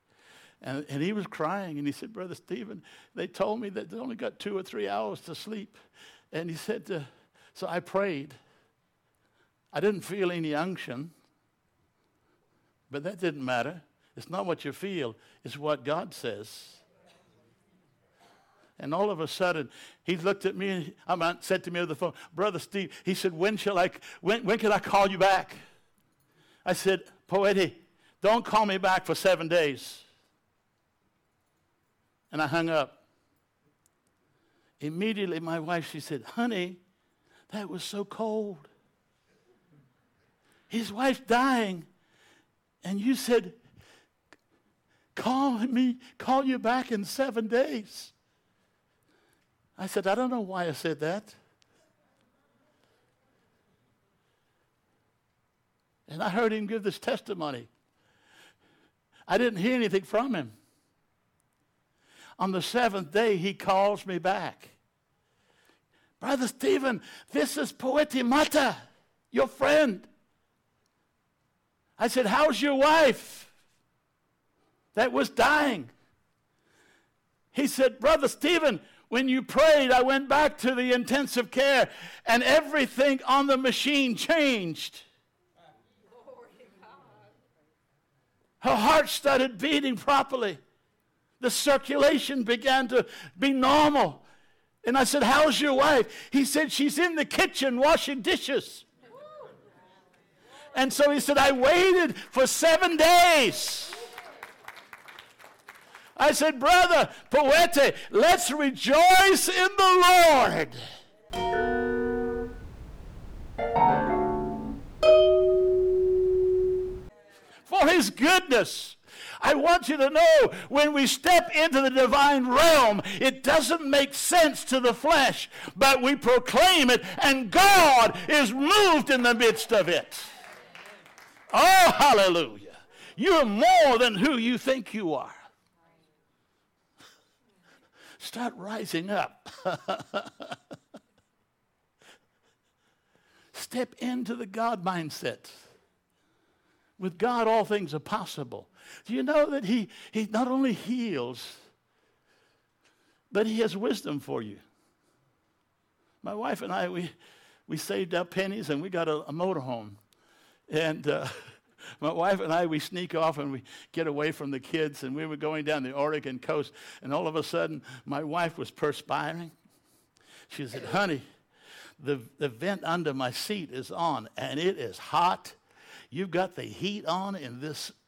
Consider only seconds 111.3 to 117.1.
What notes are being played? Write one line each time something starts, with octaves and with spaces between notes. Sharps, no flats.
F#4 A#4 F5 G7
B3 A4 F#6 A6
A#4 D5 F5
D3 A3 B3 F#5 A5 A#5
C#4 G4 B4 C5 D5
F#4 F5
F#4 D#5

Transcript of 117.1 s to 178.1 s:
for his goodness. I want you to know when we step into the divine realm, it doesn't make sense to the flesh, but we proclaim it, and God is moved in the midst of it. Oh, hallelujah. You're more than who you think you are. Start rising up. Step into the God mindset. With God, all things are possible. Do you know that He, he not only heals, but He has wisdom for you? My wife and I, we, we saved up pennies and we got a, a motorhome. And uh, My wife and I, we sneak off and we get away from the kids, and we were going down the Oregon coast, and all of a sudden, my wife was perspiring. She said, Honey, the, the vent under my seat is on, and it is hot. You've got the heat on in this